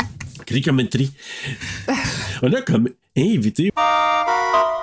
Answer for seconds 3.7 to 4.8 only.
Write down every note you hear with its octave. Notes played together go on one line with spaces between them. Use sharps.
D#4 F5 A#5 D6
F#4 A#4 B5
E5 C6 D#6